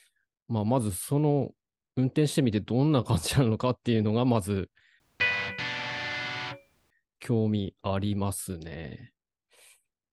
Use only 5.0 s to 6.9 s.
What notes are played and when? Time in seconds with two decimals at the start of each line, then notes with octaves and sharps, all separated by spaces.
5.21 G2 A#2 B4
5.59 B2 D4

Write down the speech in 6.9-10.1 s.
興味ありますね。